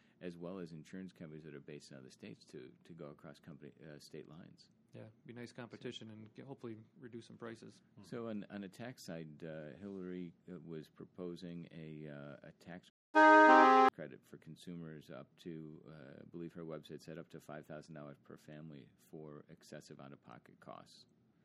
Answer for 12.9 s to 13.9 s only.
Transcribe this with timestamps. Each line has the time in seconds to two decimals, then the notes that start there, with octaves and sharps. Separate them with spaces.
13.15 D#4 G#4
13.48 C4 G4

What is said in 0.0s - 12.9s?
as well as insurance companies that are based in other states to, to go across company uh, state lines. Yeah, be nice competition and hopefully reduce some prices. So, on, on the tax side, uh, Hillary uh, was proposing a, uh, a tax